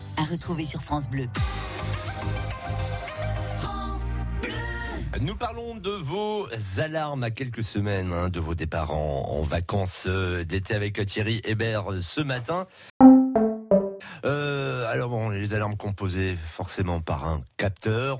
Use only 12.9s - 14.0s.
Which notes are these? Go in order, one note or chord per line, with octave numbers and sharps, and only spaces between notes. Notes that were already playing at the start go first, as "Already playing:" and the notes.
C4
A3
G3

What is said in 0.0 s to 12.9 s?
à retrouver sur France Bleu. Nous parlons de vos alarmes à quelques semaines hein, de vos départs en, vacances euh, d'été avec Thierry Hébert ce matin.